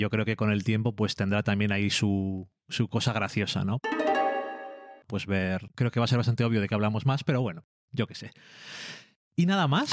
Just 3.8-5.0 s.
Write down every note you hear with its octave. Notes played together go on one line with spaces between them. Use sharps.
A4
D#4
D#5
G4
C#5